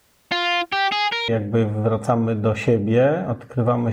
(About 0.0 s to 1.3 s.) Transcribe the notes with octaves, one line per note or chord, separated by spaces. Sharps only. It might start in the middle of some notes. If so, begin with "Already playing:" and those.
F4
G4
G#4
A#4